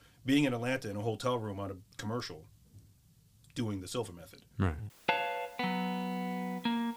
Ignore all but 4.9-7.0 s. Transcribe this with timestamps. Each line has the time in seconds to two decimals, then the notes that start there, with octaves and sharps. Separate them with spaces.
5.09 B4 C#5 F5 A5
5.59 F#3 B3
6.65 A#3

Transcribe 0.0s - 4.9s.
being in Atlanta in a hotel room on a commercial doing the Silva method, Right.